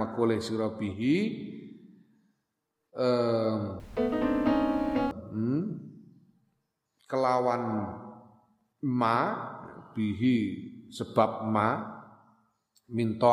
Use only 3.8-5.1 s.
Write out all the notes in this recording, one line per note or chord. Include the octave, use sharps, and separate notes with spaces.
A3 B3
D#4
C4 D4
C#4 D#4
B3 C#4